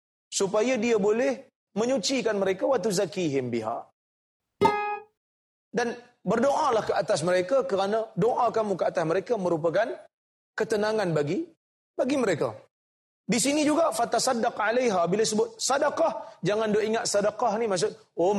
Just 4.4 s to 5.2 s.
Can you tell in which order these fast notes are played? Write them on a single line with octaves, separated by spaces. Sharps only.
G#4 A5 G#5